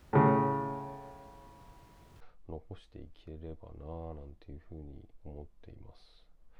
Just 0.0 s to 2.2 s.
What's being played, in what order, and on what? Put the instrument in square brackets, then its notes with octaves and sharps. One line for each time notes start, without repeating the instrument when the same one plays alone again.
[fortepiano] A2 C#3